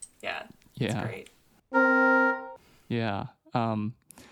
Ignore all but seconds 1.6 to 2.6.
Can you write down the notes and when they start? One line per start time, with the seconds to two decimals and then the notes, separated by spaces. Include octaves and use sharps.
1.74 C4 A#4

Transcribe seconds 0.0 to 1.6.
yeah. It's Yeah. great.